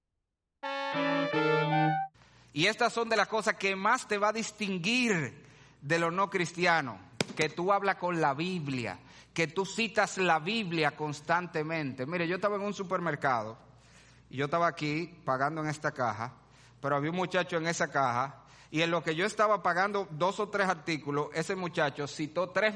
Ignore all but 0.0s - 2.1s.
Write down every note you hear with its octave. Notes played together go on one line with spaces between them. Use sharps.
C#4 A5
E3 C#4 D5
D#3 A4 A#4 D5 A5
F#5 G5